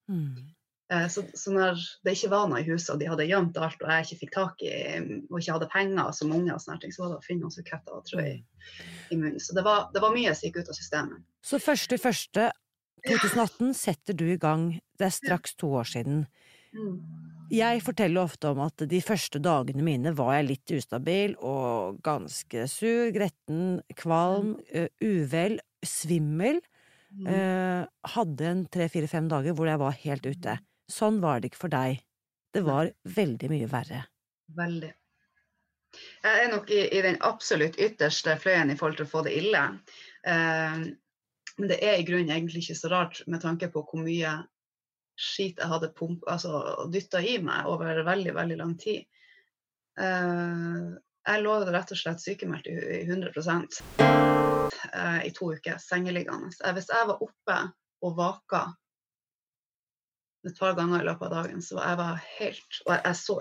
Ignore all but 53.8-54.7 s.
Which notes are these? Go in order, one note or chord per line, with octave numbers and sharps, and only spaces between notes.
D3 A3 A#3 C4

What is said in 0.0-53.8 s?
Mm. Eh, så, så, når det ikke var noe i huset, og de hadde gjemt alt, og jeg ikke fikk tak i og ikke hadde penger som unge, og sånne ting, så var det å finne noen suketter og trø i, i, munnen. Så det var, det var, mye som gikk ut av systemet. Så første første 2018 setter du i gang, det er straks to år siden. Mm. Jeg forteller ofte om at de første dagene mine var jeg litt ustabil og ganske sur, gretten, kvalm, uh, uvel, svimmel. Uh, hadde en tre-fire-fem dager hvor jeg var helt ute. Sånn var det ikke for deg. Det var veldig mye verre. Veldig. Jeg er nok i, i den absolutt ytterste fløyen i forhold til å få det ille. Eh, men det er i grunnen egentlig ikke så rart med tanke på hvor mye skit jeg hadde pump, altså, dytta i meg over veldig, veldig lang tid. Eh, jeg lå rett og slett sykemeldt i 100 uh,